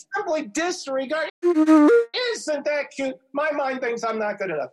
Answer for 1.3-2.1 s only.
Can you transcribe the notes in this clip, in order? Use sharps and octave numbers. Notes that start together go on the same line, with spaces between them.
F4
D#4
D#4
D4
A#4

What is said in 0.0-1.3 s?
Simply disregard.